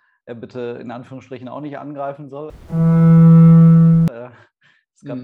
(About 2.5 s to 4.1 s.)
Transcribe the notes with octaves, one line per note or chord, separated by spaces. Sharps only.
E3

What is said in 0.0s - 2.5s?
er bitte in Anführungsstrichen auch nicht angreifen soll.